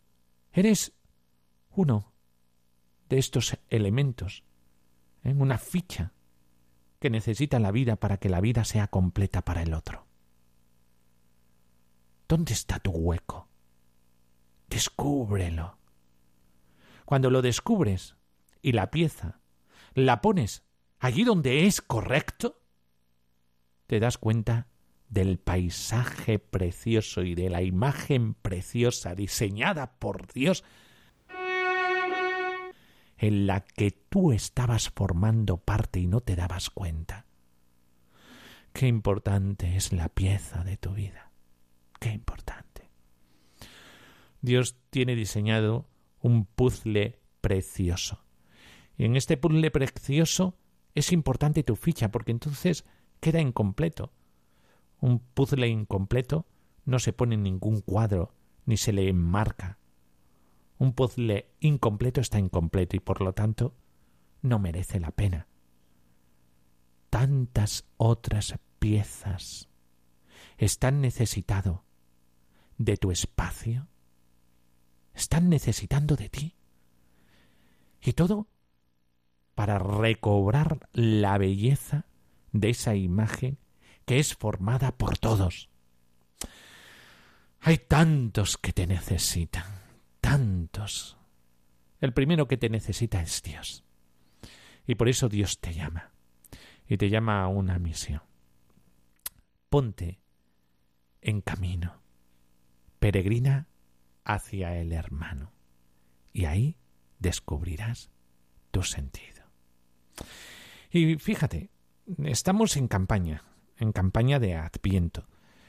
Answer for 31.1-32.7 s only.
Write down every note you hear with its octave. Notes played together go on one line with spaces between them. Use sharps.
F#4
F#4